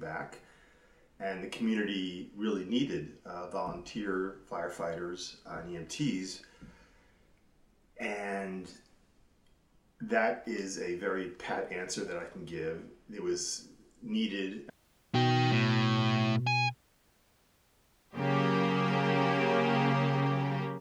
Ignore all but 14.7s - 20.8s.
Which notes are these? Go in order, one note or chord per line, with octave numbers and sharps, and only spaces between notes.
B2 D#4 G5
A2
G#5
C#3 F#3 A#3 G4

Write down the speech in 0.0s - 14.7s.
back and the community really needed uh, volunteer firefighters and EMTs. And that is a very pat answer that I can give. It was needed,